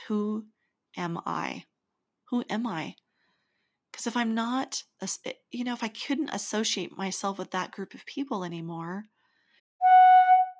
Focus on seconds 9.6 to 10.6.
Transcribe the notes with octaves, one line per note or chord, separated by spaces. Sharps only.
F#5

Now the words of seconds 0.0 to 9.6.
Who am I? Who am I? Because if I'm not, you know, if I couldn't associate myself with that group of people anymore,